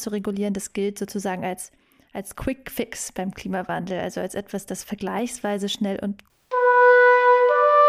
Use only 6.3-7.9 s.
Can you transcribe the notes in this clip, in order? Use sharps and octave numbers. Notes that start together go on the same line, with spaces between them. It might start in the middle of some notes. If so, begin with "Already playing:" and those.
B4
D5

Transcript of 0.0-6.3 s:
zu regulieren, das gilt sozusagen als, als Quick Fix beim Klimawandel, also als etwas, das vergleichsweise schnell und